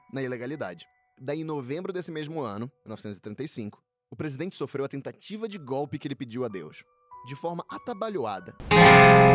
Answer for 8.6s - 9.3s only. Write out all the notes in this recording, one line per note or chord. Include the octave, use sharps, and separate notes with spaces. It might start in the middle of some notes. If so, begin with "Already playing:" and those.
C3 F3 G3 G#3